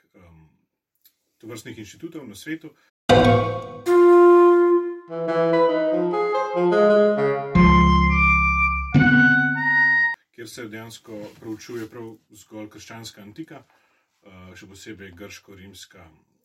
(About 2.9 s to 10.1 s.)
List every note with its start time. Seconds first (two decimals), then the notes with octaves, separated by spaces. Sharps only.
3.10 B3 F4 C5 G5 B5
3.25 C#6
3.86 F4
5.10 E3
5.28 E3
5.53 B4
5.69 D#4
5.92 F3
6.12 G#4
6.34 C5
6.55 F3
6.71 G#3
6.90 G#3
7.17 C#3
7.55 C#2 F3 C6
8.10 D6
8.94 D3 B3 C4 F#5
9.56 A#5